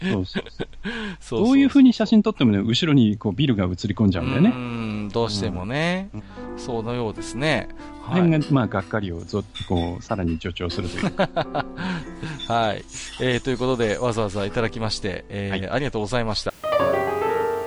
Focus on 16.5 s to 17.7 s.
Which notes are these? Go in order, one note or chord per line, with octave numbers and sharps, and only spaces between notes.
D#5
D5
F#2 C#3 F#3 C#5
G4
G#4
A4
A#4
A4